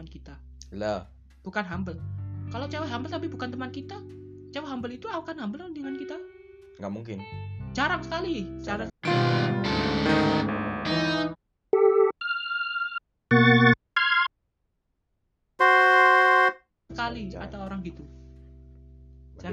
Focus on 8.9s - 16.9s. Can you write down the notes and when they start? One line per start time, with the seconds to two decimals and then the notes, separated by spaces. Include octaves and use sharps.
9.05 G#2 B2 D#3 G3 G#3 F4 D7
9.65 D2 G#2 C#4 A4
10.06 D#3 D#4
10.48 G1
10.86 E3 D#4
11.73 G4 A4
12.21 F6
13.31 B2 A#3 F#5 C#6 A6
13.97 C6 F6 G#6
15.60 F#4 C5 C6